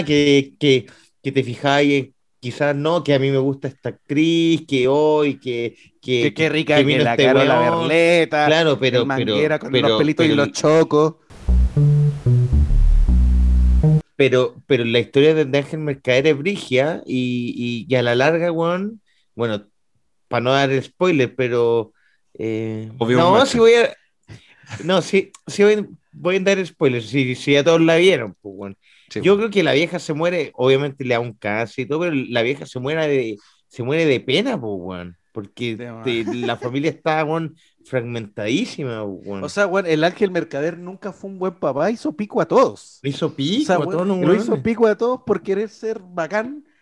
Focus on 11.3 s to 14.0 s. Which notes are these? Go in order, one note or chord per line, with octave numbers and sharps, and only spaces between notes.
B1
D3
B2
D2
D1
B1
D#3